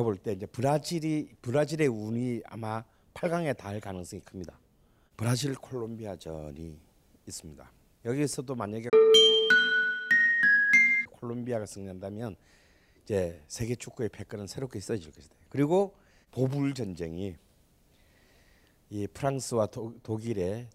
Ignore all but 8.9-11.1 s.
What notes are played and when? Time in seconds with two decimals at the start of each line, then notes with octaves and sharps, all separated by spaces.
8.93 A4
9.14 G7
9.50 F#6
10.11 A#6
10.43 G#6
10.73 C7